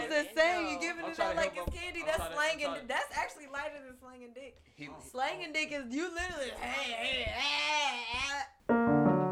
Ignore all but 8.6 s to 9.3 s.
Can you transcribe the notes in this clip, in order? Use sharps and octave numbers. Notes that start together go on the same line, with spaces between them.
A#3
D3
F#3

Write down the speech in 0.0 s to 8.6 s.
It's the same. You giving it out like it's candy. I'm That's trying to- I'm slanging. trying That's actually lighter than slanging dick. He, he, Slanging dick is you literally. Hey, hey, hey,